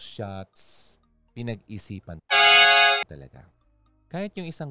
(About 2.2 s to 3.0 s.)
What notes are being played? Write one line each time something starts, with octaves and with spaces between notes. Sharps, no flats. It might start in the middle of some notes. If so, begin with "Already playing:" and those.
G#4 C#5 F5 F#5 G#5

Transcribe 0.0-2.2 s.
shots, pinag-isipan